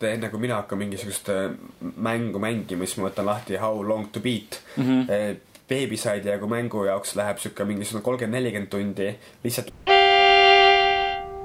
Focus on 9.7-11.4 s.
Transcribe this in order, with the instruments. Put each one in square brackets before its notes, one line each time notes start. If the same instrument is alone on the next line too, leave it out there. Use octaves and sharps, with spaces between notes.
[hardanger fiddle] G4 F5